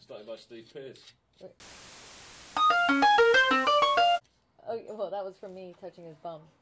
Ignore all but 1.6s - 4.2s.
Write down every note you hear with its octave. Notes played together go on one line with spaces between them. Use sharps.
D#6
F5
C#4
G#5
A#4
C5
C4
D5
C#6
F5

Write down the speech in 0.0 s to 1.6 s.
Started by Steve Pierce.